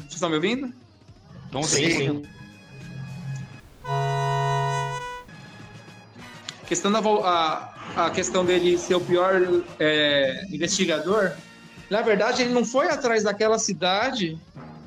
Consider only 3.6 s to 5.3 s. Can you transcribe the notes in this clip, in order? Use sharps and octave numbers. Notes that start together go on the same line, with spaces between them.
C#3 B4 A#5 B5
B4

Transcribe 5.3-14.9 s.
questão da, a, a questão dele ser o pior é, investigador, na verdade ele não foi atrás daquela cidade